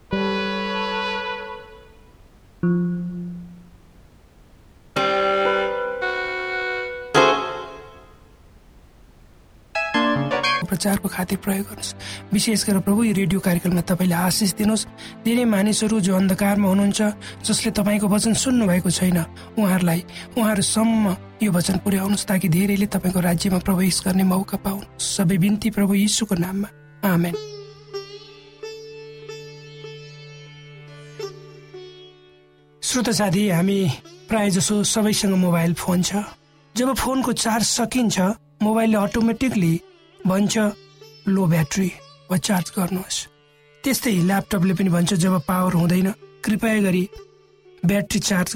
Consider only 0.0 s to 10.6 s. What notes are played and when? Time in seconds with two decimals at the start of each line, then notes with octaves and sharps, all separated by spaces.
0.13 G3 A4 B4 C#5
2.63 F3
4.96 G3 C4
5.45 B4
6.02 F#4
7.14 A3 C#4 F#4 G#4 C5 E5
9.75 E5 G#5 E6
9.94 A#3 D4 D5 A5 C6 G#6
10.16 C#3
10.31 F#4 A#4 B4 C#5 D5
10.43 C#6 G6 G#6 C7 D7 D#7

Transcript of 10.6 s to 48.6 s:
प्रचारको खातिर प्रयोग गर्नुहोस्। विशेष गरेर प्रभु यो रेडियो कार्यक्रममा तपाईँले आशिष दिनुहोस्। धेरै मानिसहरू जो अन्धकारमा हुनुहुन्छ जसले तपाईँको वचन सुन्नु भएको छैन उहाँहरूलाई उहाँहरूसम्म यो वचन पुर्याउनुहोस् ताकि धेरैले तपाईँको राज्यमा प्रवेश गर्ने मौका पाउन् सबै बिन्ती प्रभु यीशुको नाममा। आमेन। श्रोत साथी हामी प्राय जसो सबैसँग मोबाइल फोन छ। जब फोनको चार्ज सकिन्छ मोबाइलले अटोमेटिकली भन्छ लो ब्याट्री वा चार्ज गर्नुहोस्। त्यस्तै ल्यापटपले पनि भन्छ जब पावर हुँदैन कृपया गरी ब्याट्री चार्ज